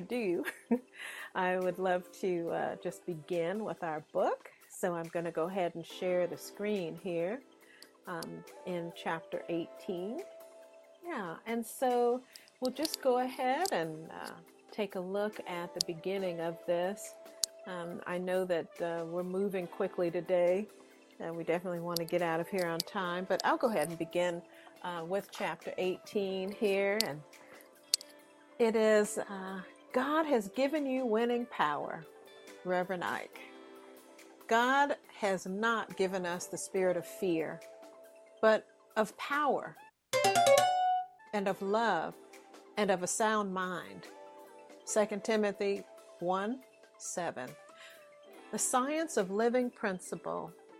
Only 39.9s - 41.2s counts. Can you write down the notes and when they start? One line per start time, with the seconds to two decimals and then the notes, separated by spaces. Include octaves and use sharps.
40.13 C5
40.24 G4
40.35 F5
40.47 C#5
40.58 F#5